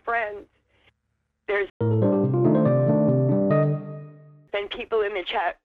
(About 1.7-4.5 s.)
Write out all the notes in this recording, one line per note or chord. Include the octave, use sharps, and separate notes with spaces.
A2 A#4
A4
G3 D4 C5
G4
C3
F4
D#3 A3 D4 D#4
C5
C3 D5
D#3 A3 D4
C3
G3 D4
D3 D#5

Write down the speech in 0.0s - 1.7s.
friends. There's